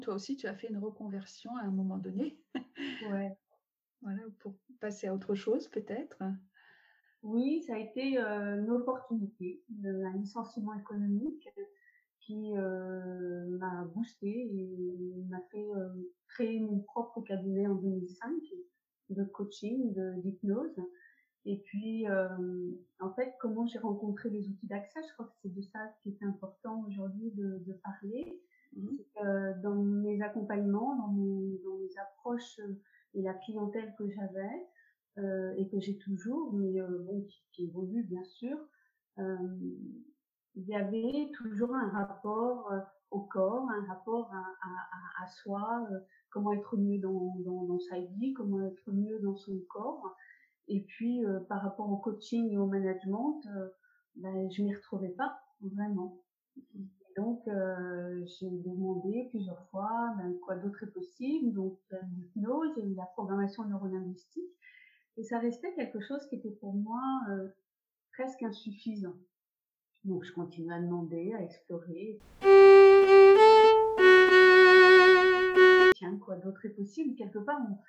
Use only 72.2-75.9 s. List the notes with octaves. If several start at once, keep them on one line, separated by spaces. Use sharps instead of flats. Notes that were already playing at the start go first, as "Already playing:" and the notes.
G4
G4
A4
F#4
F#4
F#4